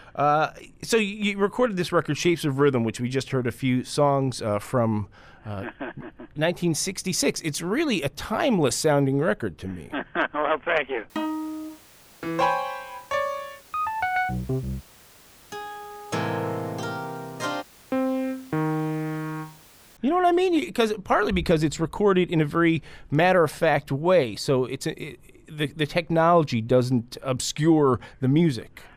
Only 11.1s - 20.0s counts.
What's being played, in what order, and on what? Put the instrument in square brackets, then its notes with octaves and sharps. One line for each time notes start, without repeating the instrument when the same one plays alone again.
[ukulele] D#4
[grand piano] E3
C5 C#5 G5 G#5 B5
C#5 D5
[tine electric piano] D#6
A5
F#5
F#5
B1
C3
C2
[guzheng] G#4
A2 C3 E3 G#3 A#3
G4 A#4
D4 F4 G4 A#4 C5 D#5
[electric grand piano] C4
D#3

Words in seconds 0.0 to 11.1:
Uh, so you, you recorded this record, "Shapes of Rhythm," which we just heard a few songs uh, from. Uh, 1966. It's really a timeless sounding record to me. well, thank you.